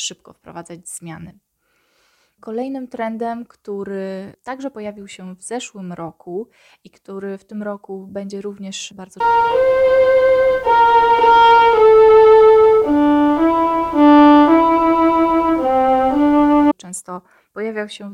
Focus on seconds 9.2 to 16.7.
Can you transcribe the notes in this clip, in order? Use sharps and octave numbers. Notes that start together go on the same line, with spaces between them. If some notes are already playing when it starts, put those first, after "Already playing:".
Already playing: A#4
C5
A#4
A#4
A4
D4
E4
D4
E4
C4
D4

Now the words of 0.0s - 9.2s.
szybko wprowadzać zmiany. Kolejnym trendem, który także pojawił się w zeszłym roku i który w tym roku będzie również bardzo